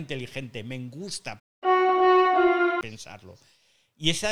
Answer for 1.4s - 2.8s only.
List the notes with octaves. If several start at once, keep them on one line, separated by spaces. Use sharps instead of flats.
F#4
F#4
F4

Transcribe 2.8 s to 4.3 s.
pensarlo. Y esa